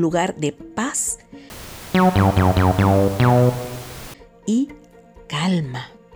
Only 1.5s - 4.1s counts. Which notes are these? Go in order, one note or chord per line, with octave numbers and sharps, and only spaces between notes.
F#3
G2
F#2
F#2
G2
B2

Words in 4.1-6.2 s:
y calma.